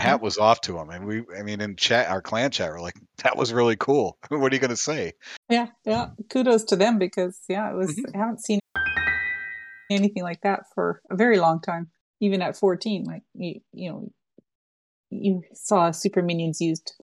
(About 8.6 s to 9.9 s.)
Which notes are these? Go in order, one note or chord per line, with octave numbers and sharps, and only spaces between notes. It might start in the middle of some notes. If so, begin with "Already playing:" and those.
G6
D#7
A#6
B6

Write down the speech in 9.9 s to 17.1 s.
anything like that for a very long time. Even at fourteen, like you, you know, you saw super minions used